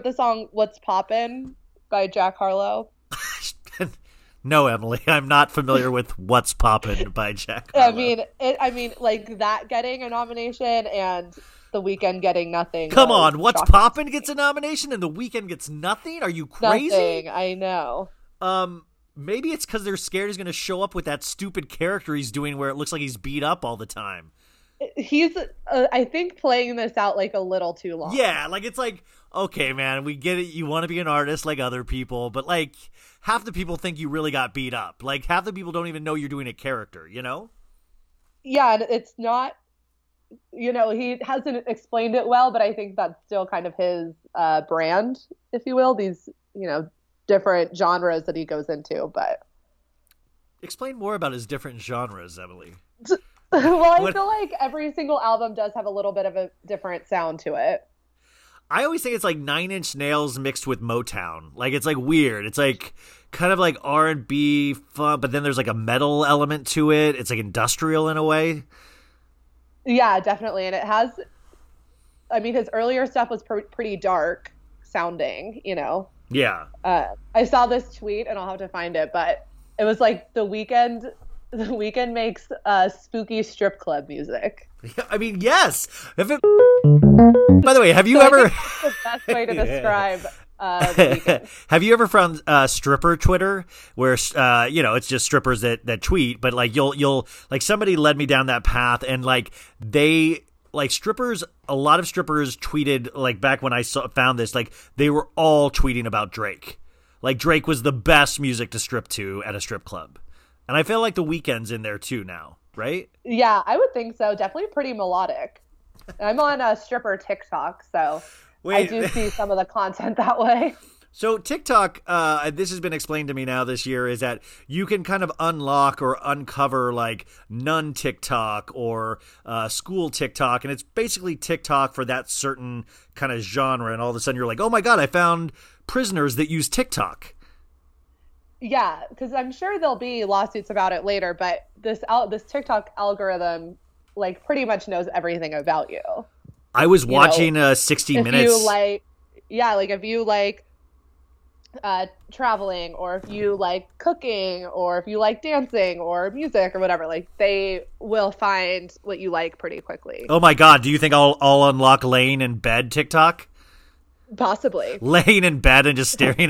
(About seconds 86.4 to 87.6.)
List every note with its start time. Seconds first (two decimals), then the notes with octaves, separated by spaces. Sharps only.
86.44 G#4
86.59 B4
86.84 D3
87.03 C#2
87.18 A#3
87.34 B4
87.49 F#2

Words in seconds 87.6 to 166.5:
by the way, have you So ever that's the best way to describe uh, have you ever found uh, stripper Twitter where uh, you know it's just strippers that that tweet, but like you'll you'll like somebody led me down that path and like they like strippers a lot of strippers tweeted like back when I saw, found this like they were all tweeting about Drake. Like Drake was the best music to strip to at a strip club. And I feel like the Weeknd's in there too now, right? Yeah, I would think so. Definitely pretty melodic. I'm on a stripper TikTok, so I do see some of the content that way. So TikTok, uh, this has been explained to me now this year, is that you can kind of unlock or uncover like nun TikTok or uh, school TikTok, and it's basically TikTok for that certain kind of genre. And all of a sudden, you're like, oh my god, I found prisoners that use TikTok. Yeah, because I'm sure there'll be lawsuits about it later, but this al- this TikTok algorithm like pretty much knows everything about you. I was know, watching uh, 60 if Minutes. you like yeah like if you like uh traveling or if you like cooking or if you like dancing or music or whatever like they will find what you like pretty quickly oh my god, do you think I'll, I'll unlock Lane in bed TikTok? Possibly laying in bed and just staring